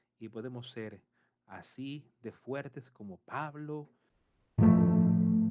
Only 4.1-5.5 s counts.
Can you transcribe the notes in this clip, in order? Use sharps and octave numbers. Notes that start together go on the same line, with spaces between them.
A2 F3 A3